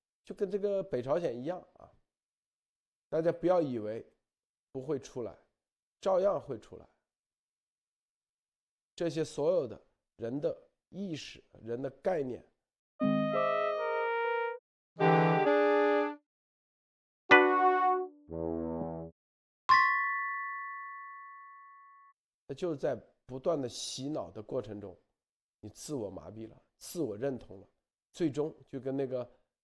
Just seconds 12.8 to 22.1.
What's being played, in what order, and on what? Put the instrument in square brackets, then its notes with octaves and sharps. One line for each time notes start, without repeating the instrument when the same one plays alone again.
[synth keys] D#3 G#3 C4 [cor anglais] D#5
[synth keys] G#4 C5 D6 [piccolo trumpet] E5
[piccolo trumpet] A#4
[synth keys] B4
[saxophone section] D3 G#3 G4 [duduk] E3
[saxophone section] D4 [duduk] G#4
[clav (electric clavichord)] D4 B4 [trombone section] F#4
[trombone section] E2
[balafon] C6 [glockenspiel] C#6 A6 B6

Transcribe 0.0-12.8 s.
就跟这个北朝鲜一样啊，大家不要以为。不会出来，照样会出来。这些所有的人的意识、人的概念，